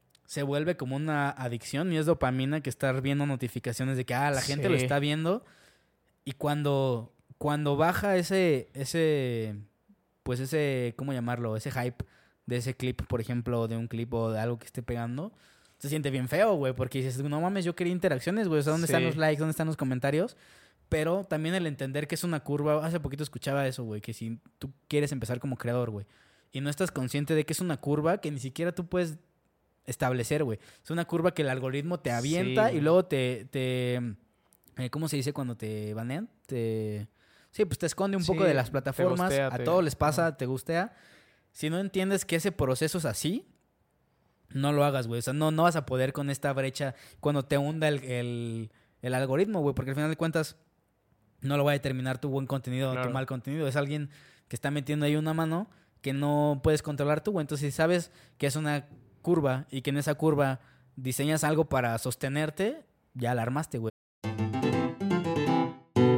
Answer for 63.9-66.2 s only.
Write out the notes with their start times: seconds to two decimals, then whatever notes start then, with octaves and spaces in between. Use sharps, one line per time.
64.24 A2
64.38 A2
64.53 C3
64.62 B2 D3
64.73 C3 E3
65.00 G3
65.10 D3 F3
65.24 E3
65.36 D3
65.46 C3 E3
65.96 B2 D3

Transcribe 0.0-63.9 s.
se vuelve como una adicción y es dopamina que estar viendo notificaciones de que ah, la gente lo está viendo y cuando cuando baja ese ese pues ese cómo llamarlo, ese hype de ese clip, por ejemplo, de un clip o de algo que esté pegando, se siente bien feo, güey, porque dices, no mames, yo quería interacciones, güey, o sea, ¿dónde están los likes? ¿Dónde están los comentarios? Pero también el entender que es una curva, hace poquito escuchaba eso, güey, que si tú quieres empezar como creador, güey, y no estás consciente de que es una curva que ni siquiera tú puedes establecer, güey. Es una curva que el algoritmo te avienta y luego te, te eh, ¿cómo se dice cuando te banean? Te Sí, pues te esconde un poco de las plataformas, a todos les pasa, te gustea. Si no entiendes que ese proceso es así, no lo hagas, güey. O sea, no, no vas a poder con esta brecha cuando te hunda el, el, algoritmo, güey. Porque al final de cuentas, no lo va a determinar tu buen contenido o tu mal contenido. Es alguien que está metiendo ahí una mano que no puedes controlar tú, güey. Entonces, si sabes que es una curva y que en esa curva diseñas algo para sostenerte, ya la armaste, güey.